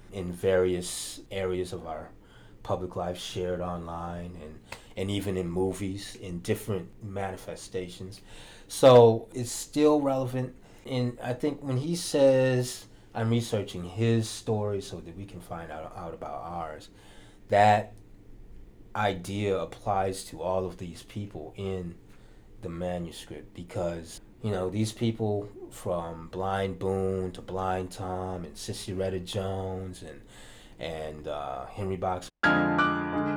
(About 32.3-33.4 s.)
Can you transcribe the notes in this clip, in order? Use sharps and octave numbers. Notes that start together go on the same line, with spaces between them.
F2 D3 F3 G#3 D4 F6 G#6
D6 F#6
D3 G#3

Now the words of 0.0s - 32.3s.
in various areas of our public life, shared online and and even in movies in different manifestations. So it's still relevant. And I think when he says I'm researching his story so that we can find out, out about ours. That idea applies to all of these people in the manuscript because, you know, these people from Blind Boone to Blind Tom and Sissieretta Jones and and uh, Henry Box